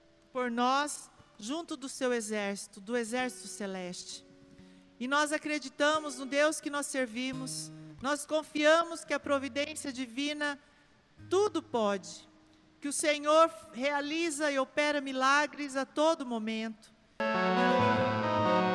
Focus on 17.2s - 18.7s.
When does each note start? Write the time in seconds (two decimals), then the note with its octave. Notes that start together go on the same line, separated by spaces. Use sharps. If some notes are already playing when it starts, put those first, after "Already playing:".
Already playing: A3 C#5
17.34 F#3
17.56 B3 C#5
17.69 C5
17.79 A2 B4
17.92 C5
18.01 A2
18.23 D#4
18.45 F#3 C5